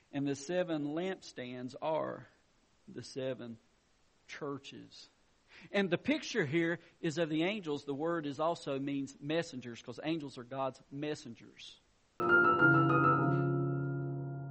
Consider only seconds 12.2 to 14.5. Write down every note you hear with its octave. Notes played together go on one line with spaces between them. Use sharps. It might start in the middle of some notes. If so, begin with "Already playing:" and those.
Already playing: A#2 F3 D#6 E6
F6
E6
C#3 E3 F6
E6
D#6
E6
C#3 F3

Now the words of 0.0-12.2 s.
and the seven lampstands are the seven churches. And the picture here is of the angels. The word is also means messengers because angels are God's messengers.